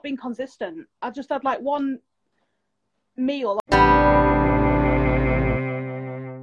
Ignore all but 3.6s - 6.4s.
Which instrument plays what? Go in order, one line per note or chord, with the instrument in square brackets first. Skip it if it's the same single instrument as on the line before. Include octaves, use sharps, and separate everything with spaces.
[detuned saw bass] A1 [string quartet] C3 [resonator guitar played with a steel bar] G3 B3 [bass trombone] D4